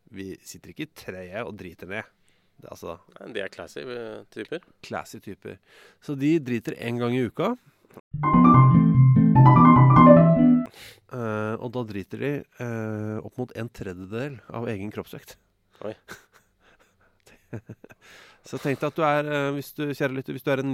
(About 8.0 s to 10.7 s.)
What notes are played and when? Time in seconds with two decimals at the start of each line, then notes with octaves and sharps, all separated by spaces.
8.14 D3
8.23 C6
8.33 F3 B3 C6
8.44 D6
8.54 C3 C6
8.74 E3 A3 C4
8.94 C3
9.15 E3 A3 C4
9.35 C3 A5
9.46 B5
9.55 E3 B3 D6
9.65 C6
9.76 C3 B5
9.90 D6
9.96 E3 B3 C6
10.06 D5
10.16 E3 E5
10.36 B3 D4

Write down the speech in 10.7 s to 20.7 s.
Uh, og da driter de uh, opp mot en tredjedel av egen kroppsvekt. Oi. Så tenk deg at du er, eh, hvis du, kjære lytter, hvis du er en